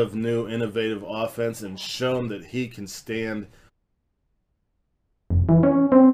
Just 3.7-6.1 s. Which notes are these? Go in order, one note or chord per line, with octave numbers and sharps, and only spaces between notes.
F1
E3
C#4
C4